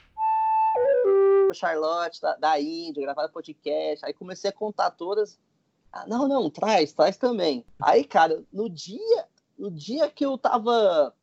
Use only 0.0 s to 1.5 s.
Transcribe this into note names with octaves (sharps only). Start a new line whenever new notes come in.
A5
B4
C#5
B4
G4